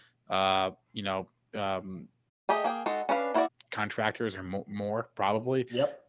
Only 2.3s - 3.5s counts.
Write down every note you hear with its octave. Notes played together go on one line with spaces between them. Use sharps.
A3 G4 G#4 D#5
A#3 G#4 G5
G#3 D#4 F#4 A4
C#4 D4 B4 F5
A#3 E4 F#4 A#4 D5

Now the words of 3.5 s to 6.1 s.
contractors or mo- more probably. Yep.